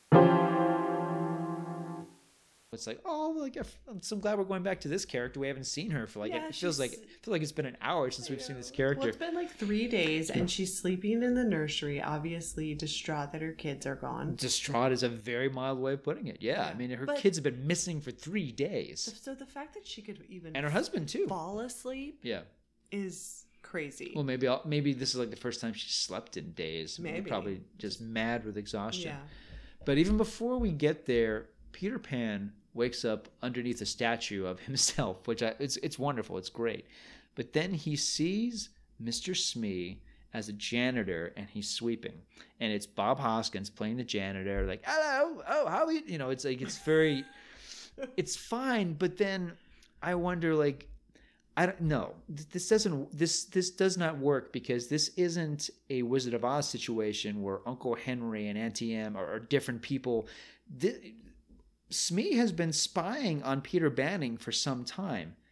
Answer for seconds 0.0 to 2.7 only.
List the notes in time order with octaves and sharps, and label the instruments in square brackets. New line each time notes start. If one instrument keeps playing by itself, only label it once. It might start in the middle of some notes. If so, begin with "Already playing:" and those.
[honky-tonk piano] E3 F3 C#4 F4 G4 C5